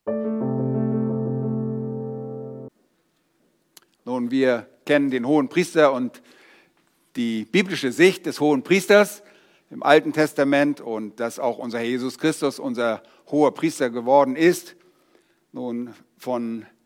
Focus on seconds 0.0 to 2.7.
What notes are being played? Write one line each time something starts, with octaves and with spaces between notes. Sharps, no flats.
A3 D5
A3
C3
C3
A3
A3
C3
C3
A3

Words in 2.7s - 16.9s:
Nun, wir kennen den hohen Priester und die biblische Sicht des hohen Priesters im Alten Testament und dass auch unser Jesus Christus unser hoher Priester geworden ist. Nun, von